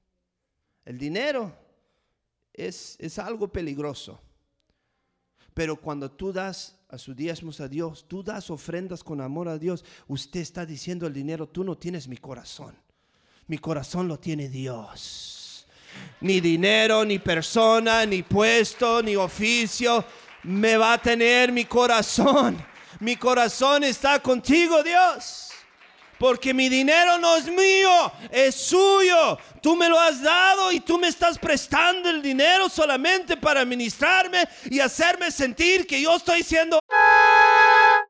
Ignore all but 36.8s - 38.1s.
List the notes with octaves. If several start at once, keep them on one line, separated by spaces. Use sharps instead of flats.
G#4 A4 B4 G#5 A5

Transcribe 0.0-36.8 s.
El dinero es, es algo peligroso. Pero cuando tú das a sus diezmos a Dios, tú das ofrendas con amor a Dios, usted está diciendo el dinero, tú no tienes mi corazón. Mi corazón lo tiene Dios. Ni dinero, ni persona, ni puesto, ni oficio me va a tener mi corazón. Mi corazón está contigo, Dios. Porque mi dinero no es mío, es suyo. Tú me lo has dado y tú me estás prestando el dinero solamente para administrarme y hacerme sentir que yo estoy haciendo